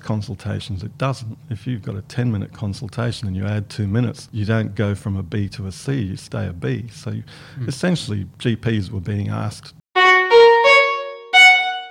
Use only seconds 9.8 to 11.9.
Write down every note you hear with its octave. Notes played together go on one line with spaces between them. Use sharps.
F#4
A#4
C#5
F#5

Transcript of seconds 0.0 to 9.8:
consultations, it doesn't. If you've got a 10 minute consultation and you add two minutes, you don't go from a B to a C, you stay a B. So mm. essentially, GPs were being asked